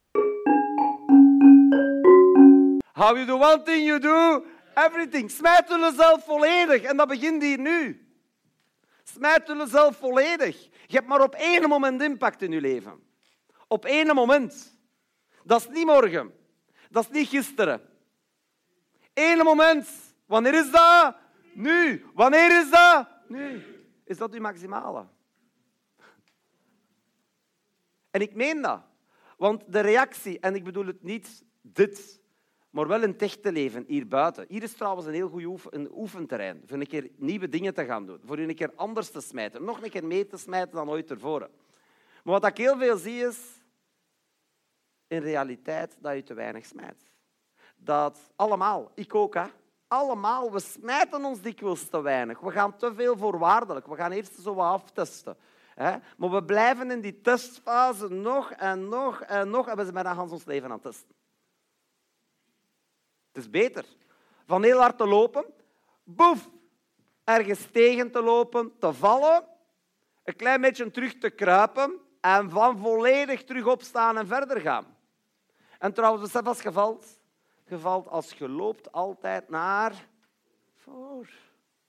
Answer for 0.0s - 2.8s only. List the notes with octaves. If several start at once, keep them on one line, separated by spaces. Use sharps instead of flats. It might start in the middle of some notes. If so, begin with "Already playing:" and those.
G#4
D4
G#5
C#4
C#4
C#5
F#4
C#4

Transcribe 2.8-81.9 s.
How you do one thing, you do everything. Smijt jezelf volledig. En dat begint hier nu. Smijt jezelf volledig. Je hebt maar op één moment impact in je leven. Op één moment. Dat is niet morgen. Dat is niet gisteren. Eén moment. Wanneer is dat? Nu. Wanneer is dat? Nu. Is dat uw maximale? En ik meen dat. Want de reactie, en ik bedoel het niet dit, maar wel het echte leven, hier buiten. Hier is trouwens een heel goed oef- een oefenterrein voor een keer nieuwe dingen te gaan doen. Voor een keer anders te smijten. Nog een keer meer te smijten dan ooit tevoren. Maar wat ik heel veel zie is, in realiteit, dat je te weinig smijt. Dat allemaal, ik ook, hè. Allemaal, we smijten ons dikwijls te weinig. We gaan te veel voorwaardelijk. We gaan eerst zo wat aftesten. Maar we blijven in die testfase nog en nog en nog. En we zijn bijna ons leven aan het testen. Het is beter. Van heel hard te lopen, boef, ergens tegen te lopen, te vallen, een klein beetje terug te kruipen en van volledig terug opstaan en verder gaan. En trouwens, besef als je valt, je valt als je loopt altijd naar voor.